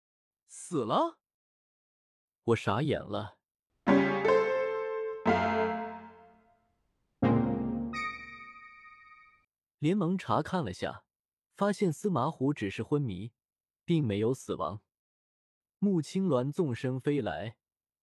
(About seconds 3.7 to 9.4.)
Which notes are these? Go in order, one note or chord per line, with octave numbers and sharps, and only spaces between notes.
C#3 G3 C#4
A4 C5
F#2 A3 F5
D2 A#2 C#3 G#3 A#3 C4
D#6 A#6 C#7 D7